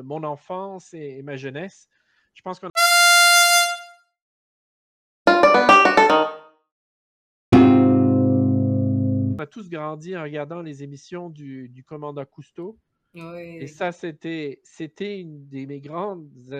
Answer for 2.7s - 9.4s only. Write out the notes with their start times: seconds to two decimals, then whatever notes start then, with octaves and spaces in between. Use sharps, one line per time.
2.78 F5
5.27 F4
5.43 D5
5.54 B3
5.69 G4
5.85 F#4
5.97 A4
6.10 D#3
7.53 G#2 C3 C4 F4 F#4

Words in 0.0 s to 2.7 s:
mon enfance et, ma jeunesse. Je pense qu'on